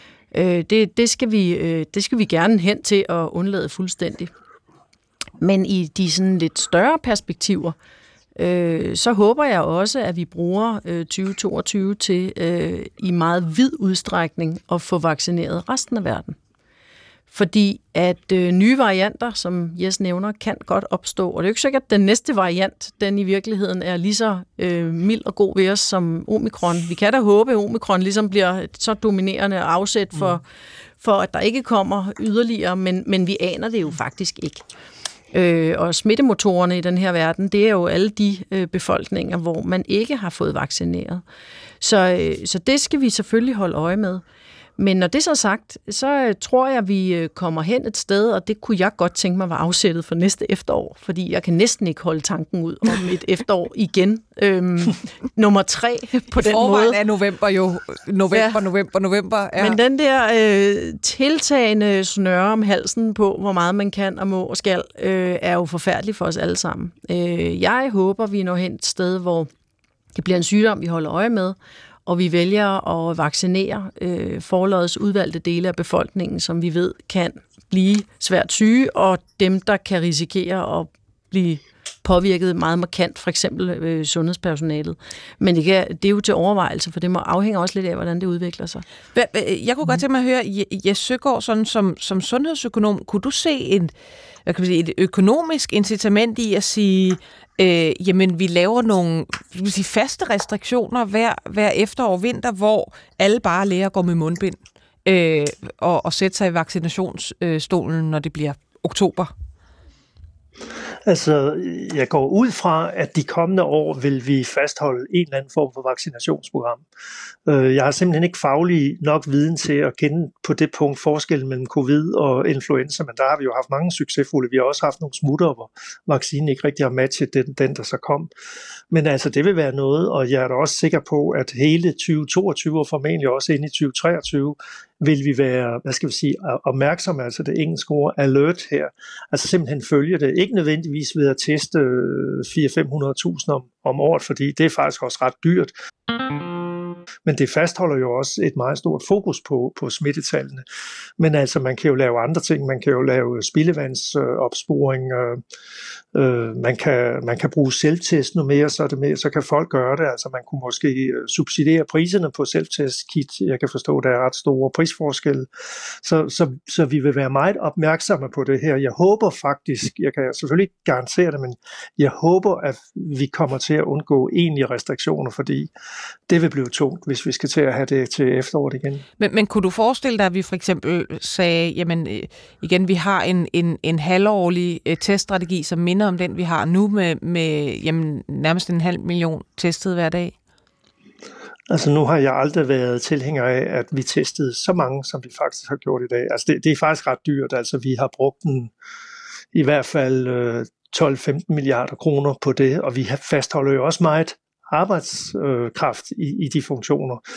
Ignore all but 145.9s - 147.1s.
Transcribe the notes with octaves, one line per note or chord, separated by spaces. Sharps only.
A#3
C4
D3
F3